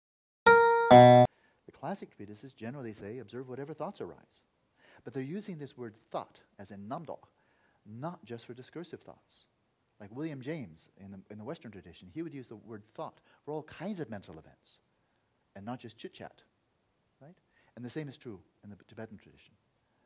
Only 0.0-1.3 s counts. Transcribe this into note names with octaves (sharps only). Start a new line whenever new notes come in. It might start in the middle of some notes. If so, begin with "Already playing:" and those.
A#4
B2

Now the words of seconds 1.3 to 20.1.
The classic treatises generally say, observe whatever thoughts arise. But they're using this word thought, as in namdo, not just for discursive thoughts. Like William James in the, in the Western tradition, he would use the word thought for all kinds of mental events, and not just chit chat. And the same is true in the Tibetan tradition.